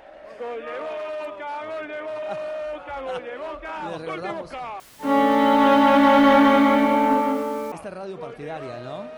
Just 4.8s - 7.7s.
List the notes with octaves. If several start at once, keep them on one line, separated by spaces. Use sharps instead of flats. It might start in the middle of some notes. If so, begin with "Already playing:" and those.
A3 C#4 D4